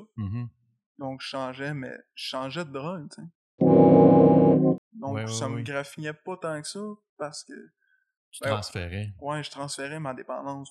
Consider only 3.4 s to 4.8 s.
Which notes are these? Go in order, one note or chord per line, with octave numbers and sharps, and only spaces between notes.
F#2 A#2 D#3 E3 F#3 C4